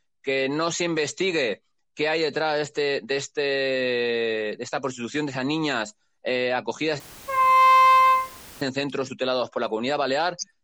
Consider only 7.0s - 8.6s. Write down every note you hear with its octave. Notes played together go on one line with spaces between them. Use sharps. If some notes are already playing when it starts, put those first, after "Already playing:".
C5